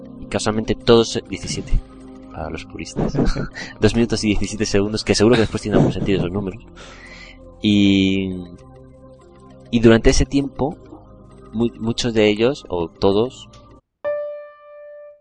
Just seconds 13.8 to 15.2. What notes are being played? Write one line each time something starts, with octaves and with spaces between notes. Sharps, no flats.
D5